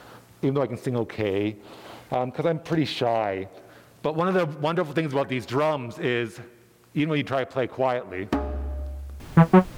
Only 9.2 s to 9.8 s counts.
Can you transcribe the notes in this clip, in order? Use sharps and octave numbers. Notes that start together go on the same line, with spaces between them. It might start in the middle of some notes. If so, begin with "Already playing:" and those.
E3
F#3